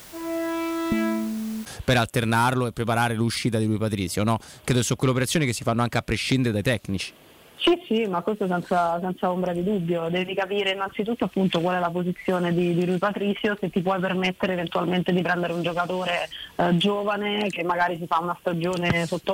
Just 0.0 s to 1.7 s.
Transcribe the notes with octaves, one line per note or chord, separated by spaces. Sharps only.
E4
A3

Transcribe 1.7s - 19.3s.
per alternarlo e preparare l'uscita di lui Patrizio, no? Credo che sono quelle operazioni che si fanno anche a prescindere dai tecnici. Sì, sì, ma questo senza, senza, ombra di dubbio. Devi capire innanzitutto appunto qual è la posizione di, di Rui Patricio, se ti puoi permettere eventualmente di prendere un giocatore eh, giovane che magari si fa una stagione sotto